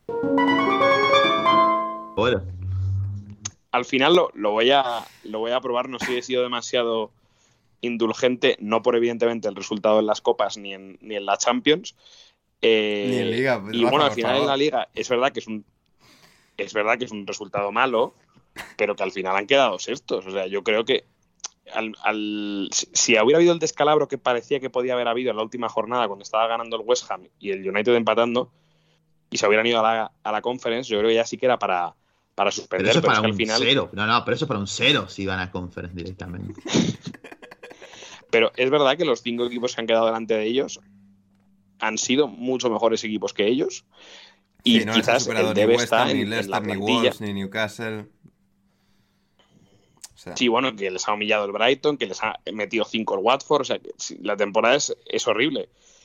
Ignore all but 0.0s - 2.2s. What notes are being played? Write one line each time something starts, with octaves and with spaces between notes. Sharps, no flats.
A#4
C#4
C#4 B5
B5
E4
C#6
G4 D6
C#5 C#6
C#6
G#4
C#6
C#5 D6
E4 D6
E4
C6
E4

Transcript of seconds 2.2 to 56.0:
bueno. Al final lo, lo, voy, a, lo voy a probar. No sé si he sido demasiado indulgente, no por evidentemente el resultado en las copas ni en, ni en la Champions. Eh, ni en Liga. y bueno, al final en la Liga es verdad que es un es verdad que es un resultado malo, pero que al final han quedado sextos. O sea, yo creo que al, si hubiera habido el descalabro que parecía que podía haber habido en la última jornada cuando estaba ganando el West Ham y el United empatando, y se hubieran ido a la, a la conference, yo creo que ya sí que era para, para suspender. Pero eso es para un cero. No, no, pero eso es para un cero si van a conference directamente. pero es verdad que los cinco equipos que han quedado delante de ellos han sido mucho mejores equipos que ellos. Y quizás el debe estar en, la ni Wolves, ni Newcastle. Sí, bueno, que les ha humillado el Brighton, que les ha metido 5 el Watford, o sea, que la temporada es, es horrible.